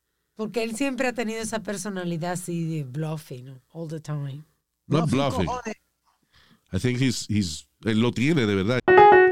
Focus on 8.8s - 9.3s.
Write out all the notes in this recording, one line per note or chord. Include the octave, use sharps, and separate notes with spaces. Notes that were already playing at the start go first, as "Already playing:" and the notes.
F#4
G#4
F#4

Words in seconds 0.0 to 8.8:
Porque él siempre ha tenido esa personalidad así de bluffing, ¿no? all the time. Not No, bluffing. cojones. I think he's, he's, él lo tiene de verdad.